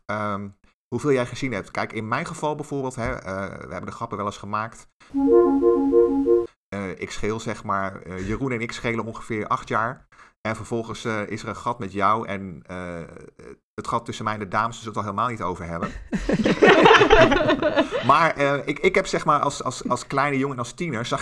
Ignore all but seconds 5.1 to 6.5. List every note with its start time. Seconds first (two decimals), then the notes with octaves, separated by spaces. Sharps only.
5.11 C#4
5.26 F4 A#4
5.43 C#4
5.59 F4 A#4
5.74 C#4
5.90 F4 A#4
6.06 C#4
6.23 F4 A#4